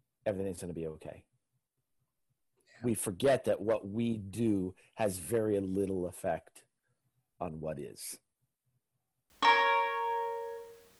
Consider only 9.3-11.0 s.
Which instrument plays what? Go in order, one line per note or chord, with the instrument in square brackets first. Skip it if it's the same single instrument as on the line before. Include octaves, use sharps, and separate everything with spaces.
[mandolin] A#4 C#5